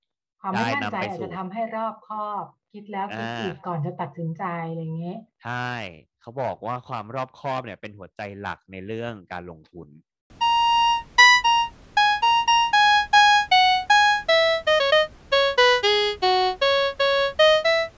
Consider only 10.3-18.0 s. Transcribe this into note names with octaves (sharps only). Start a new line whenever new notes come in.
A#5
B5
A#5
G#5
A#5
A#5
G#5
G#5
F#5
G#5
E5
D#5
C#5
D#5
C#5
B4
G#4
F#4
C#5
C#5
D#5
E5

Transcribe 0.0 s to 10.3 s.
ความไม่มั่นใจอาจจะทำให้รอบคอบคิดแล้วคิดอีกก่อนจะตัดสินใจอะไรเงี้ยใช่เขาบอกว่าความรอบคอบเนี่ยเป็นหัวใจหลักในเรื่องการลงทุน